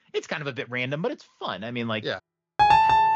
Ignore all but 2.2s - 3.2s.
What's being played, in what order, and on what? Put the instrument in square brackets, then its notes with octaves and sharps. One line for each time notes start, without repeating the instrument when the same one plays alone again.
[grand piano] G#5
A5
A5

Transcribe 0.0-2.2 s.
it's kind of a bit random, but it's fun. I mean, like, Yeah.